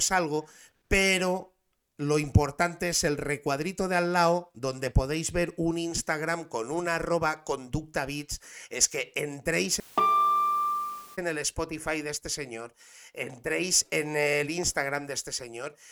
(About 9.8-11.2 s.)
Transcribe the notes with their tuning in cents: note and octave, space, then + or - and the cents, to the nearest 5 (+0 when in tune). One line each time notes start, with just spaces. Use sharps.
D6 +10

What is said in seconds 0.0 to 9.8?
salgo, pero lo importante es el recuadrito de al lado donde podéis ver un Instagram con una arroba conducta bits. Es que entréis